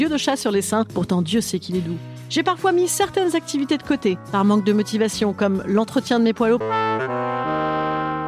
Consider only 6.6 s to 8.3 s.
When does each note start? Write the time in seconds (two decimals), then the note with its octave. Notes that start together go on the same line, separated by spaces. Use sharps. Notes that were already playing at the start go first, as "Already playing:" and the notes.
Already playing: A2
6.70 A4
6.98 C3
7.07 B2 C4
7.44 D#2 D#3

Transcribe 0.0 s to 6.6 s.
yeux de chat sur les seins, pourtant Dieu sait qu'il est doux. J'ai parfois mis certaines activités de côté, par manque de motivation, comme l'entretien de mes poils aux